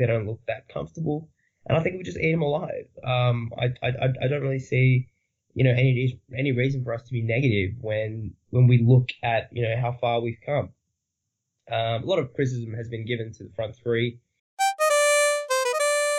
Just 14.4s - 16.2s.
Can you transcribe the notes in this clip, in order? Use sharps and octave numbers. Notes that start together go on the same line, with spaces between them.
G5
D#5
D5
C5
B4
D#5
D5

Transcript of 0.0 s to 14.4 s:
They don't look that comfortable and I think we just eat them alive. Um, I, I, I don't really see, you know, any any reason for us to be negative when when we look at you know how far we've come. Um, a lot of criticism has been given to the front three